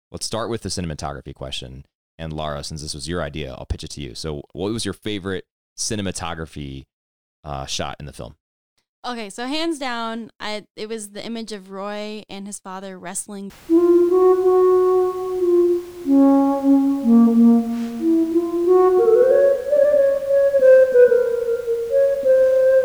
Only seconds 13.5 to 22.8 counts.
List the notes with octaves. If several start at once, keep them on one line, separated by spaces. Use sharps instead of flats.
E4
F4
F#4
F#4
F4
C#4
A#3
A#3
E4
F4
F#4
A#4
A4
B4
C5
C#5
D5
C#5
D5
C#5
C#5
C#5
C5
B4
A#4
C#5
C5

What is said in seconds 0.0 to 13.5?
let's start with the cinematography question. And Lara, since this was your idea, I'll pitch it to you. So, what was your favorite cinematography uh, shot in the film? Okay, so hands down, I it was the image of Roy and his father wrestling